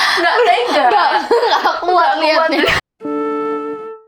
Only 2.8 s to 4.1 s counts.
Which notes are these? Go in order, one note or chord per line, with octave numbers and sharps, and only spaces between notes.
D4 A4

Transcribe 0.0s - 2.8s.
nggak tega. nggak kuat liatnya